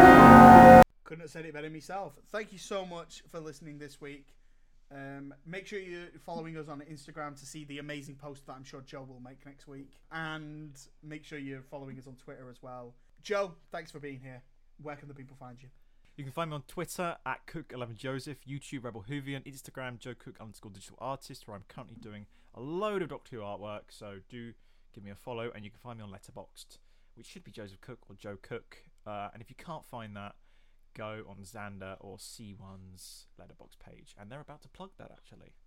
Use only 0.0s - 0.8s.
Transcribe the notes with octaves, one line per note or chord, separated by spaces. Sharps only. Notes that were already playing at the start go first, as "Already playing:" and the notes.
Already playing: F2 D3 D#4 F4 F#4
F#1
F3